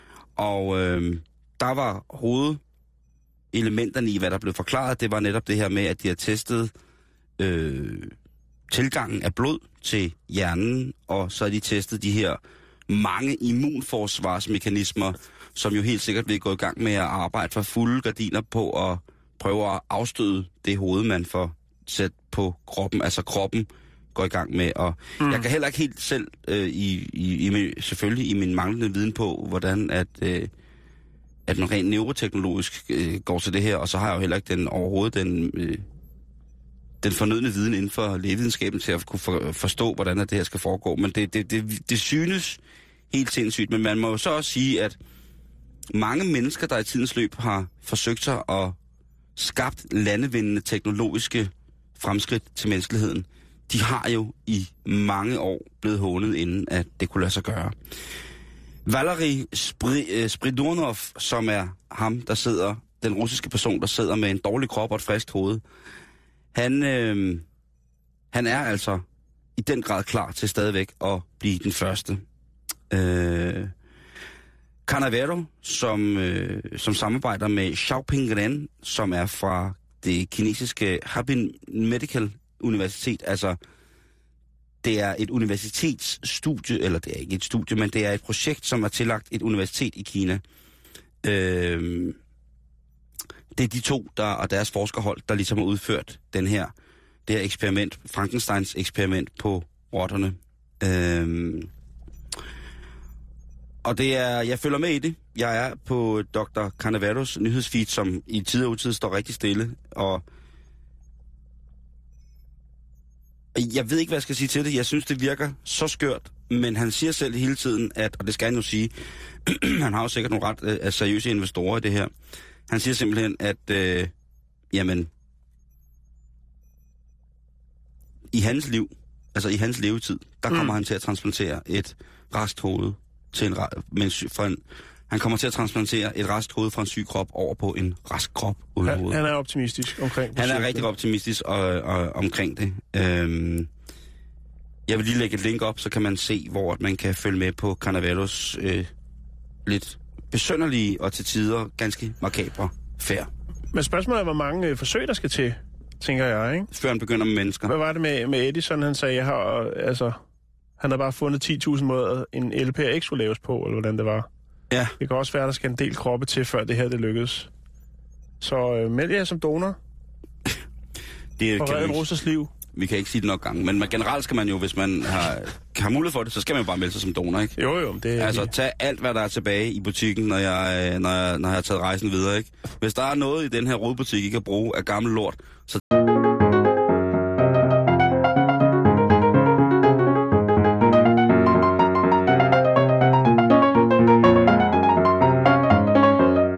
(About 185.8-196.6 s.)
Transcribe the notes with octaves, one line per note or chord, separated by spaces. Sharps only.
A#2 D#5
G#4
C#4
G#4
G#2 G#4
F#4
C4 G#4
G#4
F#2
F#2
C3 D#5
D#5
C3
D#5
F2 F5
F#5
C4
F5
C#3 F#5
F5
C#3 D#5
F#4
G#2 G#4
A#4
G#2 G#4
A#4
C#3 C5
A#4
C#3 G#4
F#4
C3 G#4
F#4
C#4
G#4
G#2 G#4
G#4
G#2
G#4
A#2 A#4
D#5
A#2 F5
F#5
F#2
C6
F#2
C6
F#2 A#5
C6
F#2
A#5
C3 F#5
F5
C4 F5
D#5
C3 C#5
D#5
C3 F#5
A#5
A#2 G#5
F5
C#4 D#5
C#5
A#2 A#4
C5
A#2
A#4
F2 C#5
C#5
G#3 F5
F#5
F#2 G#5
G#5
A#5
F#2
C6
C3 A#5
C#4 F5
D#5
G#2 F5
D#5
C#4
C#5
F#2 C5
D#5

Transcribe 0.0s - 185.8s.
og øh, der var hovedelementerne i, hvad der blev forklaret, det var netop det her med, at de har testet øh, tilgangen af blod til hjernen, og så har de testet de her mange immunforsvarsmekanismer, som jo helt sikkert vil gå i gang med at arbejde for fulde gardiner på at prøve at afstøde det hoved, man får sat på kroppen. Altså kroppen går i gang med at... Mm. Jeg kan heller ikke helt selv, øh, i, i, i, min- selvfølgelig i min manglende viden på, hvordan at, øh, at man rent neuroteknologisk øh, går til det her, og så har jeg jo heller ikke den overhovedet den, øh, den fornødne viden inden for lægevidenskaben til at kunne for, forstå, hvordan at det her skal foregå. Men det, det, det, det synes helt sindssygt. Men man må jo så også sige, at mange mennesker, der i tidens løb har forsøgt sig at skabt landevindende teknologiske fremskridt til menneskeligheden, de har jo i mange år blevet hånet, inden at det kunne lade sig gøre. Valery Spri- øh, Spridonov, som er ham, der sidder, den russiske person, der sidder med en dårlig krop og et friskt hoved, han, øh, han er altså i den grad klar til stadigvæk at blive den første. Øh, Canavero, som, øh, som samarbejder med Xiaoping Ren, som er fra det kinesiske Harbin Medical Universitet, altså det er et universitetsstudie, eller det er ikke et studie, men det er et projekt, som er tillagt et universitet i Kina. Øh, det er de to, der og deres forskerhold, der ligesom har udført den her, det her eksperiment, Frankensteins eksperiment på rotterne. Øhm, og det er, jeg følger med i det. Jeg er på Dr. Cannavaros nyhedsfeed, som i tid og utid står rigtig stille, og jeg ved ikke, hvad jeg skal sige til det. Jeg synes, det virker så skørt, men han siger selv hele tiden, at, og det skal han jo sige, han har jo sikkert nogle ret øh, seriøse investorer i det her. Han siger simpelthen, at øh, jamen, i hans liv, altså i hans levetid, der kommer Mm. han til at transplantere et rest hoved til en, fra en han kommer til at transplantere et rest hoved fra en syg krop over på en rask krop uden Han, hoved. han er optimistisk omkring Han er rigtig optimistisk og, og, omkring det. Øhm, jeg vil lige lægge et link op, så kan man se, hvor man kan følge med på Cannavalos øh, lidt besønderlige og til tider ganske makabre færd, Men spørgsmålet er, hvor mange øh, forsøg, der skal til, tænker jeg, ikke? før han begynder med mennesker. Hvad var det med, med Edison, han sagde, jeg har, øh, altså, han har bare fundet 10.000 måder, en LPR ikke skulle laves på, eller hvordan det var. Ja, Det kan også være, der skal en del kroppe til, før det her det lykkes. Så øh, meld jer som donor det og kan vi, russers liv. vi kan ikke sige det nok gange. Men man, generelt skal man jo, hvis man har, har mulighed for det, så skal man jo bare melde sig som donor, ikke? Jo, jo, det er... Altså, tag alt, hvad der er tilbage i butikken, når jeg, øh, når jeg, når jeg har taget rejsen videre, ikke? Hvis der er noget i den her rodbutik, I kan bruge af gammel lort, så